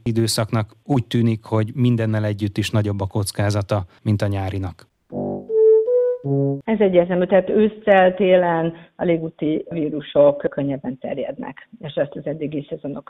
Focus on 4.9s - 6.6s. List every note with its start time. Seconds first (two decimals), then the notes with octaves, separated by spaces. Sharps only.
5.12 G1
5.50 A4
5.87 B4
6.25 C#3